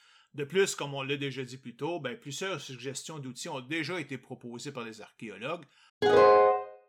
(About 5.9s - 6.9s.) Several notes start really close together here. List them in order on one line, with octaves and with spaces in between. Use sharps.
G#4 F#5 D#5 B4 C5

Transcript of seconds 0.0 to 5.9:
De plus, comme on l'a déjà dit plus tôt, ben, plusieurs suggestions d'outils ont déjà été proposées par les archéologues.